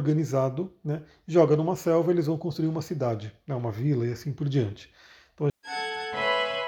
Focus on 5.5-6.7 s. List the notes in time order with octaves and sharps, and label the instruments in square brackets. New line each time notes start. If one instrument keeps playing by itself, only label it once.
[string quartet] A4 F#5 A5 G#6
B4 C#5 E5 G#5 B5 C6